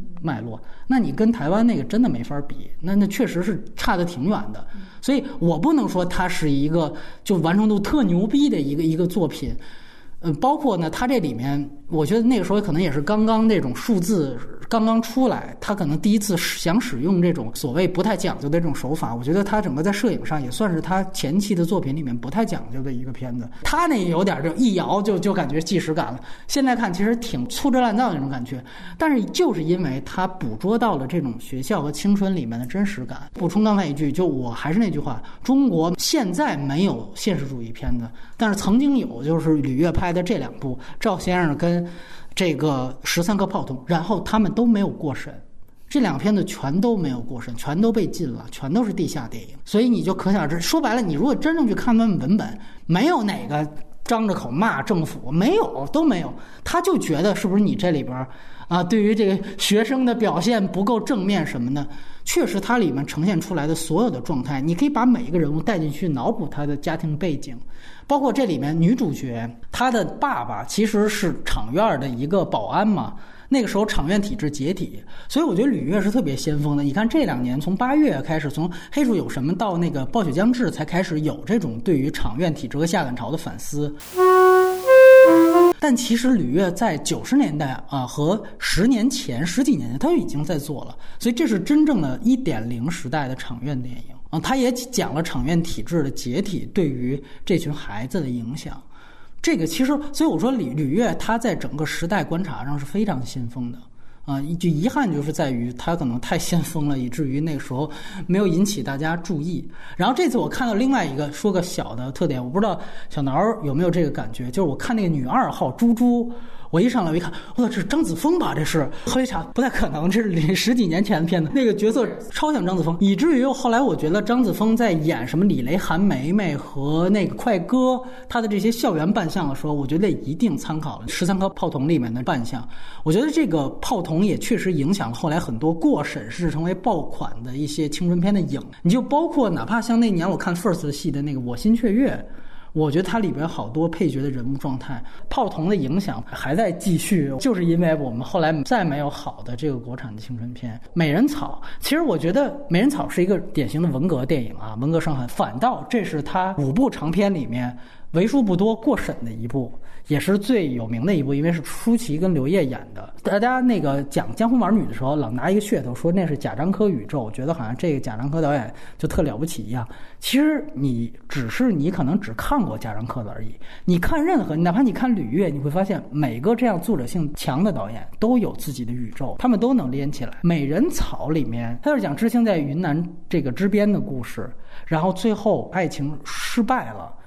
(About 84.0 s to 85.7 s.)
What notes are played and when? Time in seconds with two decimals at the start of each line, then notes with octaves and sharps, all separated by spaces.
84.15 F#4
84.86 C5
85.27 E4
85.53 F4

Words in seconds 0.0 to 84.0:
脉络。那你跟台湾那个真的没法比，那那确实是差的挺远的。所以所以我不能说它是一个就完成度特牛逼的一个一个作品，嗯，包括呢，它这里面。我觉得那个时候可能也是刚刚那种数字刚刚出来，他可能第一次想使用这种所谓不太讲究的这种手法。我觉得他整个在摄影上也算是他前期的作品里面不太讲究的一个片子。他那有点就一摇就就感觉纪实感了。现在看其实挺粗制滥造的那种感觉，但是就是因为他捕捉到了这种学校和青春里面的真实感。补充刚才一句，就我还是那句话，中国现在没有现实主义片子，但是曾经有，就是吕越拍的这两部，赵先生跟。这个十三个炮筒，然后他们都没有过审，这两片子全都没有过审，全都被禁了，全都是地下电影。所以你就可想而知，说白了，你如果真正去看他们文本，没有哪个张着口骂政府，没有都没有，他就觉得是不是你这里边啊，对于这个学生的表现不够正面什么的。确实，它里面呈现出来的所有的状态，你可以把每一个人物带进去，脑补他的家庭背景，包括这里面女主角她的爸爸其实是厂院的一个保安嘛。那个时候厂院体制解体，所以我觉得吕越是特别先锋的。你看这两年，从八月开始，从《黑树有什么》到那个《暴雪将至》，才开始有这种对于厂院体制和下岗潮的反思。